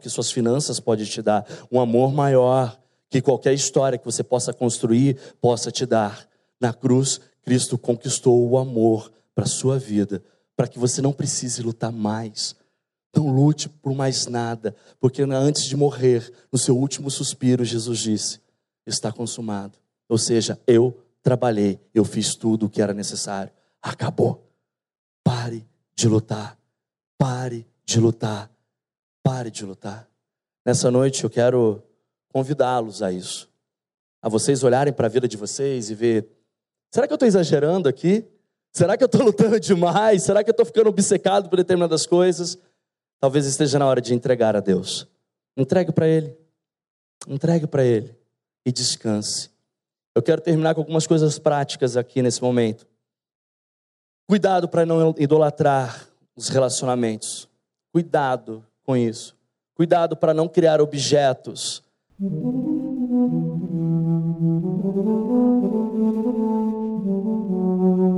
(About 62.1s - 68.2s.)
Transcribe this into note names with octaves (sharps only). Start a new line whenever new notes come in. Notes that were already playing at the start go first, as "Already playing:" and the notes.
G3
D#3
B3
C4
D#4
C4
B3
B3
E3
E3
F#3
E3
E3
F#3
A3
G3
G3
A3
B3
G3
A3
A3
A3
B3
A3
F#3
G3
A3
F#3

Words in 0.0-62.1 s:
que suas finanças pode te dar, um amor maior que qualquer história que você possa construir possa te dar. Na cruz, Cristo conquistou o amor para a sua vida, para que você não precise lutar mais. Não lute por mais nada, porque antes de morrer, no seu último suspiro, Jesus disse: Está consumado. Ou seja, eu trabalhei, eu fiz tudo o que era necessário. Acabou. Pare de lutar. Pare de lutar. Pare de lutar. Nessa noite eu quero convidá-los a isso. A vocês olharem para a vida de vocês e ver: será que eu estou exagerando aqui? Será que eu estou lutando demais? Será que eu estou ficando obcecado por determinadas coisas? Talvez esteja na hora de entregar a Deus. Entregue para Ele. Entregue para Ele e descanse. Eu quero terminar com algumas coisas práticas aqui nesse momento. Cuidado para não idolatrar os relacionamentos. Cuidado com isso. Cuidado para não criar objetos